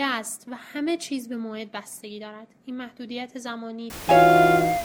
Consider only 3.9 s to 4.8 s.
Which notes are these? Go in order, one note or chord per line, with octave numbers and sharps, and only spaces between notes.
E3 D#4 F4 F#4 C#5 E5 F5 G#5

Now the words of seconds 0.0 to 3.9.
است و همه چیز به موعد بستگی دارد. این محدودیت زمانی